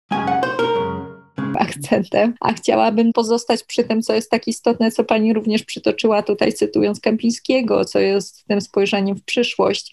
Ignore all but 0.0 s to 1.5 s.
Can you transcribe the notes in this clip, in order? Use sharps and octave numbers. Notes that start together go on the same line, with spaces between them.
F#2 C#3 G#3 G#5
F#5
C5
A#4
F#2 C#3 G#3
C#3 G#3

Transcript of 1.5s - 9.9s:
akcentem, a chciałabym pozostać przy tym, co jest tak istotne, co pani również przytoczyła tutaj, cytując Kępińskiego, co jest tym spojrzeniem w przyszłość.